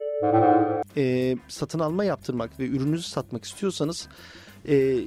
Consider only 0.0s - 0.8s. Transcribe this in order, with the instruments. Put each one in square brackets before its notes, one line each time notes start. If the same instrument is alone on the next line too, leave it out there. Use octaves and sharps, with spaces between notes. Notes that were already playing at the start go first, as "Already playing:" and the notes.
Already playing: [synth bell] A4 D5
[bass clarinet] G#2
A2
G#2